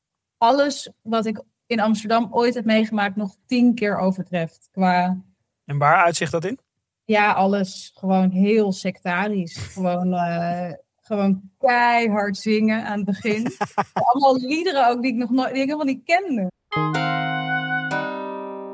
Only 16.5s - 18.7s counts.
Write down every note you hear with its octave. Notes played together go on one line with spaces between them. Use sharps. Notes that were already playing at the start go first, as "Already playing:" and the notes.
D#3 G#4 C6
C4 F5 F#5 A#5
G3 D#4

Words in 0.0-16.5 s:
alles wat ik in Amsterdam ooit heb meegemaakt nog tien keer overtreft. Qua En waar uitzicht dat in? Ja, alles gewoon heel sectarisch. Gewoon, eh, gewoon keihard zingen aan het begin. allemaal liederen ook die ik nog nooit, die ik helemaal niet kende.